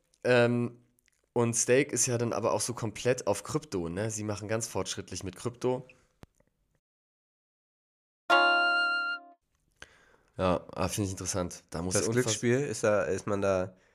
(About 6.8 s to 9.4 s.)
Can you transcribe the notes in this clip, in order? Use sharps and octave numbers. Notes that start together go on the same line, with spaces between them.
C#4 D#4 F4 F6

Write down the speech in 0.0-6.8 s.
Ähm, und Steak ist ja dann aber auch so komplett auf Krypto, ne? Sie machen ganz fortschrittlich mit Krypto.